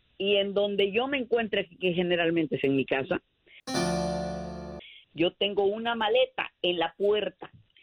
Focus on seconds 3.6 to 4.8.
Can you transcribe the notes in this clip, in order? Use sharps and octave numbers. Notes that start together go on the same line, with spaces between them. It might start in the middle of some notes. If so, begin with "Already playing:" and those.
C4
D2 D3 F3 D4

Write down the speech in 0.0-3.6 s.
y en donde yo me encuentre, que generalmente es en mi casa,